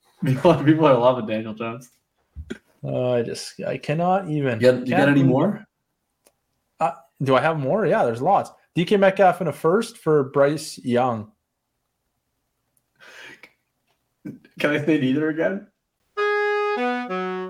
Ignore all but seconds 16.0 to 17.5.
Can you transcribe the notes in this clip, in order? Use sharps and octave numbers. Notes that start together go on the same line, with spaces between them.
G#4
B3
F#3